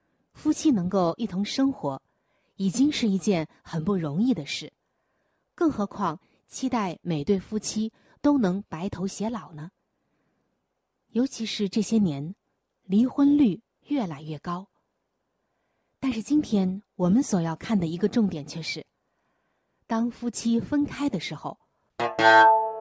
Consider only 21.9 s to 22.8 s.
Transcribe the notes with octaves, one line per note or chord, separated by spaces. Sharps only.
A#2
A2